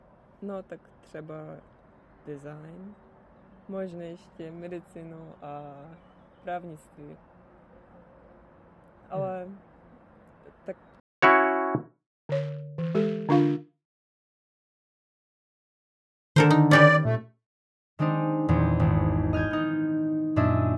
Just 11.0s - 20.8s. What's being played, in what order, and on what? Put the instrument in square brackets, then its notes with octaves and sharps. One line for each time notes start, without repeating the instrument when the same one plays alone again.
[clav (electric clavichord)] C#4 E4 F#4 C#5
[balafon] D3 C#5
E3
G#3 G4 A4
D3 D4 F4 F5
[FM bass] D3 [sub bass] D#3 [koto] A4 A#4 C5
[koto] D#4
[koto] C#4 G4 B4 [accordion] D5
[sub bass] A#2 [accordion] A3
[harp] D#3 G#3 C4 D4 D#4
E2 A#2 D#3 C4
G#1
D#5 F6 G6 G#6
B3 D#4
F#2 A#2 C#4 D4 D#5 E5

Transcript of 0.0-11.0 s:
No tak třeba design, možná ještě medicínu a právnictví. Ale, tak,